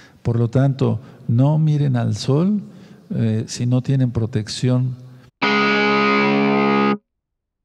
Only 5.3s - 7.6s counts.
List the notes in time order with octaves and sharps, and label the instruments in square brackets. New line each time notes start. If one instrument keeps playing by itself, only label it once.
[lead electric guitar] C#3 G#3